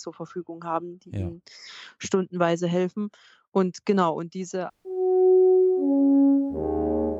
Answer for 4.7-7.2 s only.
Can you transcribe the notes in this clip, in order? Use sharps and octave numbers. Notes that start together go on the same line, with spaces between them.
F#4
C#4
D#2 G#3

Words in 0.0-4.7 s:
zur Verfügung haben, die ja. ihnen stundenweise helfen. Und genau, und diese